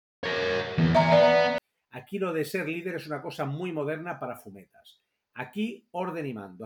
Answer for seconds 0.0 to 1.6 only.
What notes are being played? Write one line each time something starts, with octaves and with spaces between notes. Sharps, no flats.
A#4 C#5
E3 B3
D5 E5 G#5 A#5
B3 D5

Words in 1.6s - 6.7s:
Aquí lo de ser líder es una cosa muy moderna para fumetas. Aquí orden y mando.